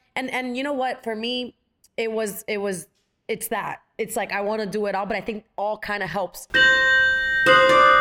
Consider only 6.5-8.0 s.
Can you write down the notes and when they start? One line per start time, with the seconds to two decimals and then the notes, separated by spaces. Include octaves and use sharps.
6.54 C5 G6 A#6 F#7
7.46 C5 D#6 F#6 C7 F#7
7.69 D5